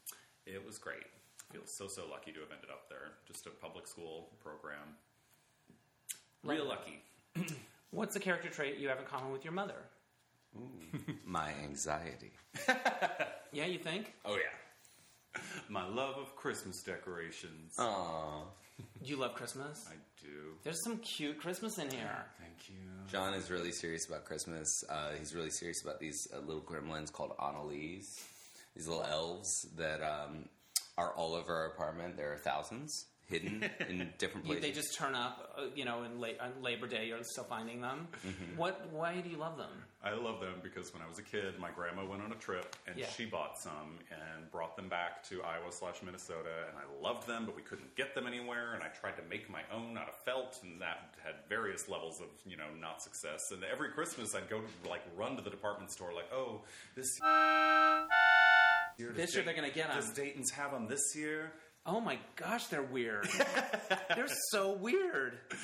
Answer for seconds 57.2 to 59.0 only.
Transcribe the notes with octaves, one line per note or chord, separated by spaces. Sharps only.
D#4 G5 E6
F5 F#5 A5